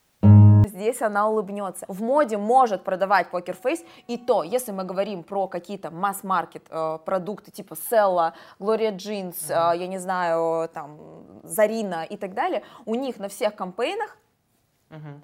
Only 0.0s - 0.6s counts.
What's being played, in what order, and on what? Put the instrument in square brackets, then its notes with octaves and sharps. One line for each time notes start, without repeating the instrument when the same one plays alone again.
[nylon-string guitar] G#2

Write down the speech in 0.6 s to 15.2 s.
здесь она улыбнется. В моде может продавать покерфейс, и то, если мы говорим про какие-то масс-маркет э, продукты типа Sela, Gloria Jeans, э, я не знаю, там, Зарина и так далее, у них на всех кампейнах Мгм.